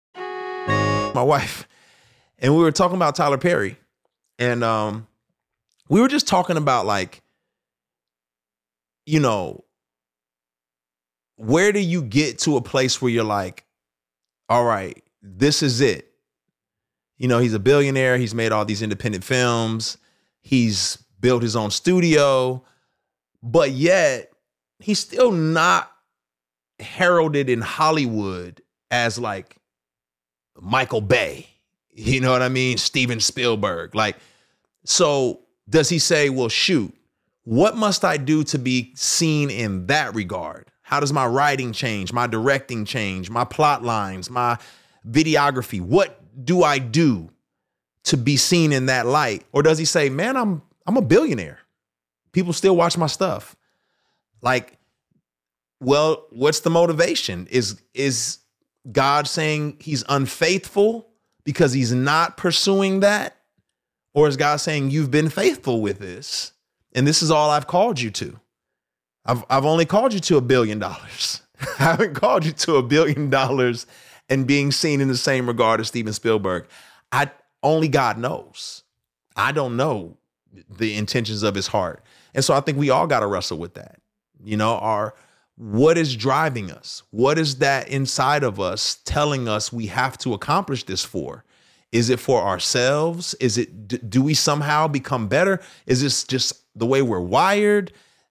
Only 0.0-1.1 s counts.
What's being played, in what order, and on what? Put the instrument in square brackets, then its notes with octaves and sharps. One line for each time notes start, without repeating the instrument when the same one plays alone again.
[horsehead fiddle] F#4 G#4
[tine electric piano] G#1 A#6 [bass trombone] G#2 [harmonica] G#3 C#5